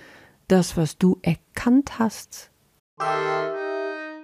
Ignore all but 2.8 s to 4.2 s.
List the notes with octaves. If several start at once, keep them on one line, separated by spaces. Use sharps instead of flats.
D#3 G4 A4 E5 C6
D#4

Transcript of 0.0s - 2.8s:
Das, was du erkannt hast,